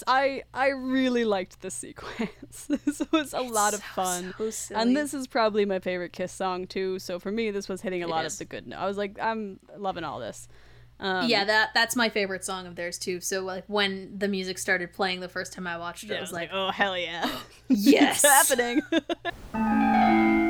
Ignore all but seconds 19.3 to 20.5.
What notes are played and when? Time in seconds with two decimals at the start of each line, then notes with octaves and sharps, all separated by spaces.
19.54 A3 A5
19.67 C#4 G#5
19.81 G5
19.90 A3 F#5
20.01 F5
20.07 E4 F#5
20.25 C#4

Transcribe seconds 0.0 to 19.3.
I I really liked this sequence. this was a it's lot of fun, so and this is probably my favorite Kiss song too. So for me, this was hitting a it lot is. of the good. note. I was like, I'm loving all this. Um, yeah, that that's my favorite song of theirs too. So like when the music started playing the first time I watched it, yeah, I was like, "Oh hell yeah, yes, it's happening!